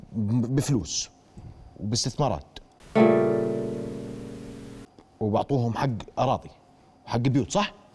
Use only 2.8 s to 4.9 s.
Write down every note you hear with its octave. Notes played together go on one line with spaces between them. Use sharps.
A#2 C#3 G3 A3